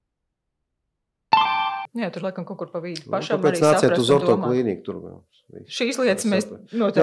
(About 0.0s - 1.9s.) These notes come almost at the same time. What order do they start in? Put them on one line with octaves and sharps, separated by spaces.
A5 C6 D6 G5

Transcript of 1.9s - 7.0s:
Jā, tur laikam kaut kur pa vidu. Nu, Pašam nu, arī nāciet uz orto klīniku. Tur visu. Šīs lietas mēs noteikti.